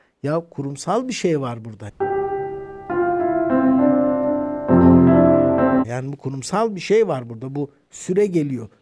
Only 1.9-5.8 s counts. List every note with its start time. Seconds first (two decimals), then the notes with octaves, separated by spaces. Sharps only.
2.00 G4
2.90 F4
3.20 E4
3.50 C4
3.79 D4
4.23 D4
4.68 F2 C3 F3 C4
5.07 E4
5.13 D4
5.58 C4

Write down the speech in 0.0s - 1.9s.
Ya kurumsal bir şey var burada.